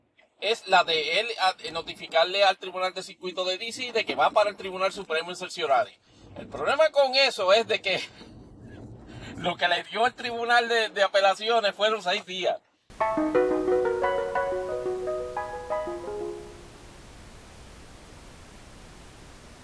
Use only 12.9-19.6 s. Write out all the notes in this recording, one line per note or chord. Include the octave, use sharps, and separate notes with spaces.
E5 A5 C#6
D#4
F#4 B4
D#4
F#4 B4
A#4
C#5 F#5 B5
A#4
C#5 F#5 B5
F#4
B4 D#5
F#4
B4 D#5
B4
D#5 G#5 B5
B4
D#5 G#5 B5
F4
G#4 C5
F4